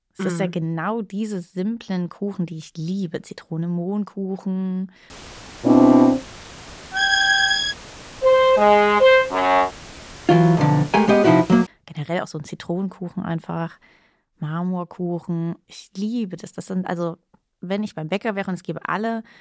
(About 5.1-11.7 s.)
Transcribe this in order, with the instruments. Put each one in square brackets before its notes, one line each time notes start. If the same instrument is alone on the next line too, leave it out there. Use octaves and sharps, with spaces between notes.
[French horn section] B2 C4 D4 E4
[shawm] G5 [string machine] G#6
[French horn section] C5
G#3
C5
F#2
[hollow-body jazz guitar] E3 F#3 F4
B1 F2 D3
G#3 A3 G4 A#4 G#5
G#3 B3 G4 D#5
C3 F3 D#4 E4 F#4 B4
F#3 A#3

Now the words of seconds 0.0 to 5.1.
Es ist ja Mhm. genau diese simplen Kuchen, die ich liebe. Zitrone-Mohnkuchen,